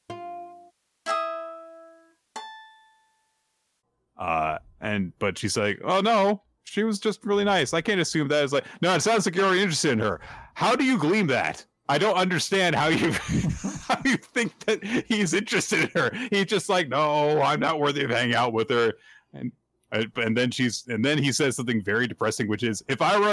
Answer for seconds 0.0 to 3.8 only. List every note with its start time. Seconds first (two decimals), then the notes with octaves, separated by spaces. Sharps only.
0.10 F4
1.06 E4 E5 G#5 D#6
2.36 A5